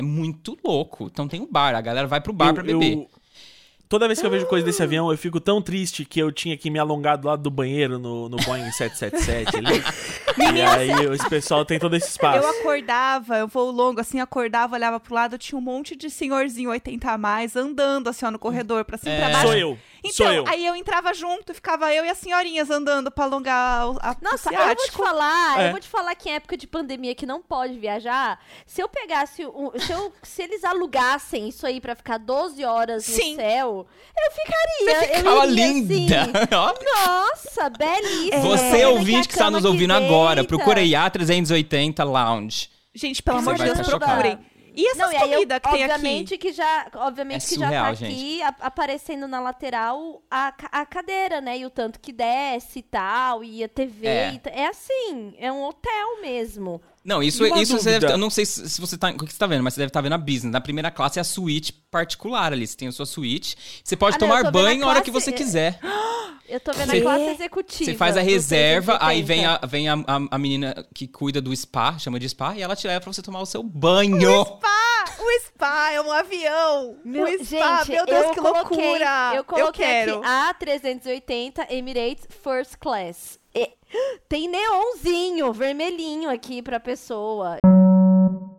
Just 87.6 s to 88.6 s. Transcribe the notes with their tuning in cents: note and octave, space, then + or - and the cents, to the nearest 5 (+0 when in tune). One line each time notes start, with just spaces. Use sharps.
F#3 +25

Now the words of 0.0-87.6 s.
É muito louco. Então tem um bar. A galera vai pro bar Eu- pra beber. eu- toda vez que eu vejo coisa desse avião, eu fico tão triste que eu tinha que me alongar do lado do banheiro no, no Boeing 777 ali. E aí esse pessoal tem todo esse espaço. Eu acordava, eu vou longo, assim, acordava, olhava pro lado, tinha um monte de senhorzinho 80 a mais andando assim, ó, no corredor, pra cima e É. pra baixo. Sou eu. Então, sou eu. aí eu entrava junto, ficava eu e as senhorinhas andando pra alongar o- a, Nossa, o eu vou te falar, É. eu vou te falar que em época de pandemia que não pode viajar, se eu pegasse, um, se, eu, se eles alugassem isso aí pra ficar 12 horas no Sim. céu, eu ficaria. Você eu ficava iria, linda. assim. Nossa, belíssima. Você ouvinte que a está cama nos ouvindo aqui agora, procura aí A380 Lounge. Gente, pelo amor de Deus, procurem. E essas Não, e aí eu, comidas que tem obviamente aqui? que já, obviamente É que já surreal, tá gente. aqui a- aparecendo na lateral a, a cadeira, né? E o tanto que desce e tal, e a TV. É. e é assim, é um hotel mesmo. Não, isso, uma isso você deve. Eu não sei se, se você tá. O que você tá vendo, mas você deve estar vendo a business. Na primeira classe é a suíte particular ali. Você tem a sua suíte. Você pode Ah, eu tomar banho a hora que você quiser. Eu tô vendo Você- a classe executiva. Você faz a reserva, aí 380. vem, a, vem a, a, a menina que cuida do spa, chama de spa, e ela te leva pra você tomar o seu banho. Spa! O spa é um avião! Meu, o spa, gente, meu Deus, eu que coloquei, loucura! Eu coloquei quero. aqui A380 Emirates First Class. Tem neonzinho, vermelhinho aqui pra pessoa.